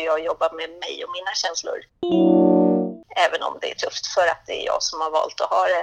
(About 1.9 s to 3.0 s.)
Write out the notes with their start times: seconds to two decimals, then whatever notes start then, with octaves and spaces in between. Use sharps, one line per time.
2.03 F4
2.11 F#3 A#3 D4 E4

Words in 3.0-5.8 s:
Även om det är tufft för att det är jag som har valt att ha